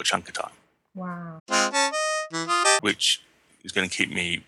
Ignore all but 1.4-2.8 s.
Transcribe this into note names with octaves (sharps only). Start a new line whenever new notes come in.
G#3 C4 F4
C#4 A5
D#5
E3
F4 D#6
G4 D#5 A5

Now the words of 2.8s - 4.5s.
which is going to keep me